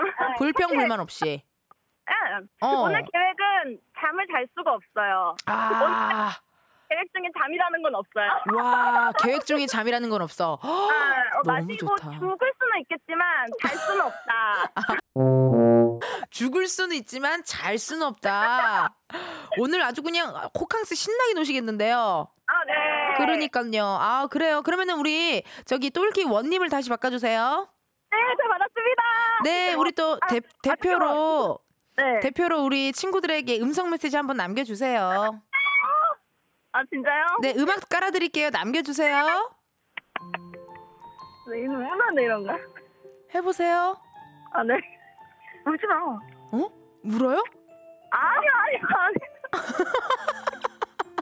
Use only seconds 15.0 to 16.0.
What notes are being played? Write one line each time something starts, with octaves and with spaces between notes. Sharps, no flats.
C3
A#2